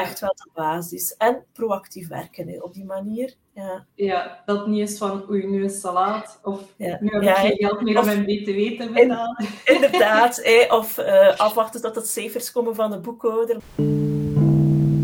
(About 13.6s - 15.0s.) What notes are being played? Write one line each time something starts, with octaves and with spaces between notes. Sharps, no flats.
D3 G#3 D4 A4
D3 G#3 B3 E4